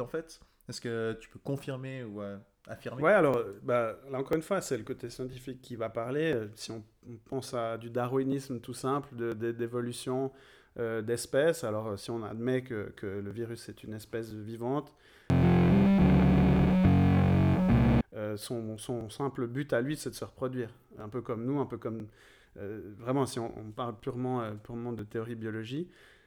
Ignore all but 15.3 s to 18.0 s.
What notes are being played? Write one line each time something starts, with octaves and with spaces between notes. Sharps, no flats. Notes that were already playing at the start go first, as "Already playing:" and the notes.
Already playing: F2 C3
F3
G3
D2 C#3 F#3
F#2 C#3
C2 A#2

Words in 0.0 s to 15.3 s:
en fait. Est-ce que tu peux confirmer ou euh, affirmer? Ouais, alors, euh, bah, là encore une fois, c'est le côté scientifique qui va parler. Si on, pense à du darwinisme tout simple, de- de- d'évolution euh, d'espèces, alors si on admet que, que le virus est une espèce vivante,